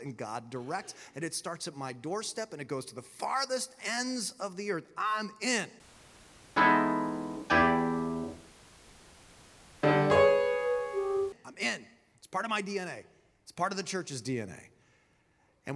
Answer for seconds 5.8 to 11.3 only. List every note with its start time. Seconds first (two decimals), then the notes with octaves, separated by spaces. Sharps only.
6.56 E3 G#3 B3 D#4 E4 A4
7.50 E2 E4 G4 D5 G5 G#5
9.83 D3 G3 D5
10.10 G#4 B4 C#5
10.94 G4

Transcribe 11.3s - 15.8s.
I'm in. It's part of my DNA. It's part of the church's DNA. And